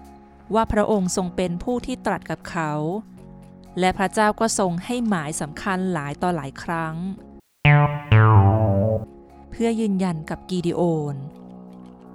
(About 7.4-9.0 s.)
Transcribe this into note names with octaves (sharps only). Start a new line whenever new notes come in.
D3
A2
G2
A2
G2
A2